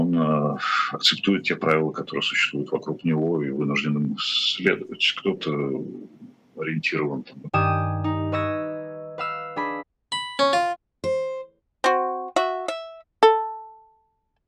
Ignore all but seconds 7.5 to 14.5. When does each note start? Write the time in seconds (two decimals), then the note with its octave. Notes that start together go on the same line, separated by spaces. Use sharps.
7.53 G2 D#3 G4 G#5 D#6 E7
8.04 D#4
8.32 B4 D#5 C#6 E6 G#6 A#6
9.18 B4 F5 E6
9.56 D4 G#4 B5
10.12 B5
10.39 C#4
10.53 F4
11.04 C5
11.84 C4 F#4
12.36 F#4 E5
12.68 E5
13.23 A4